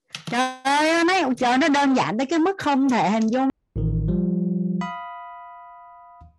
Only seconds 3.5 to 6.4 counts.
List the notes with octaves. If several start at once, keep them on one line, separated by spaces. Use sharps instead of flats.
A1 D#3
F3 G3
F5 B5 D#6